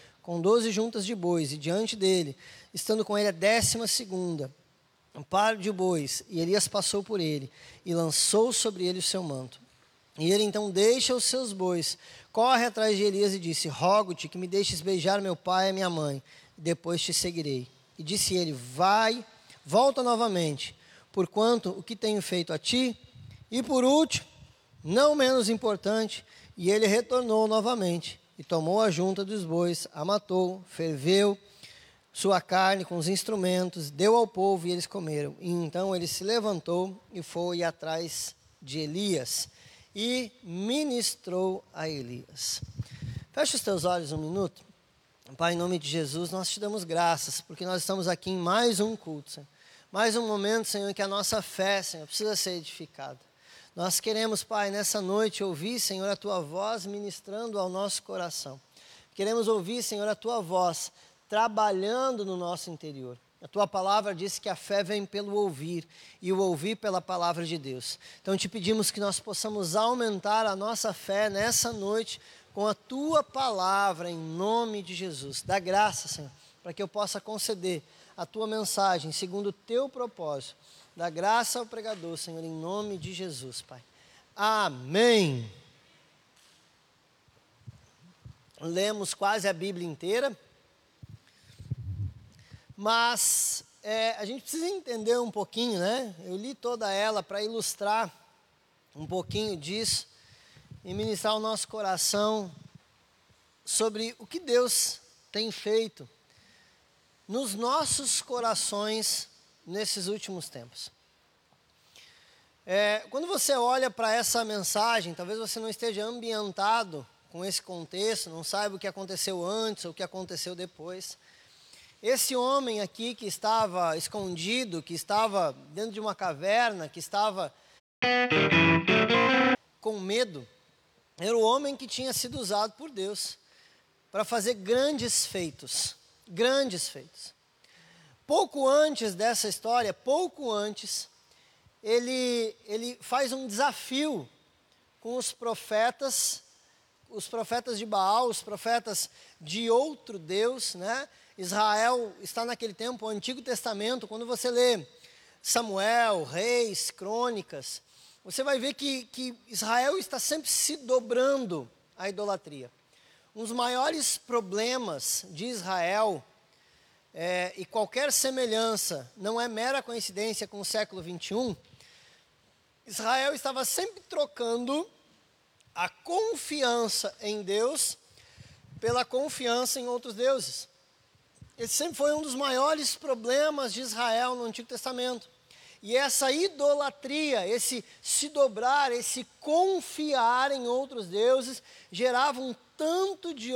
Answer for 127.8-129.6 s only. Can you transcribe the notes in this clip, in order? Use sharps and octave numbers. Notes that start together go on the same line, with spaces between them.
B3
D#3 G3
F#2 E3
F#3 A3
A#3 C5
B3 C4